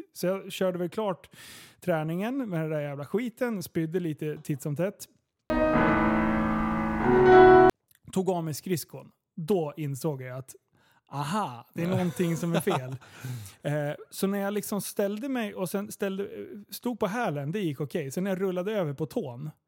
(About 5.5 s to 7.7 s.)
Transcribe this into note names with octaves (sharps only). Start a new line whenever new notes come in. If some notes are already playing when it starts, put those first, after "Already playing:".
Already playing: A1 B3 D#4
A1 A2 E3
C#2 B2
F#4
E4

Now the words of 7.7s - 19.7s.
Tog av mig skridskon. Då insåg jag att aha, det är någonting som är fel. Eh, så när jag liksom ställde mig och sen ställde, stod på hälen, det gick okej. Sen när jag rullade över på tån,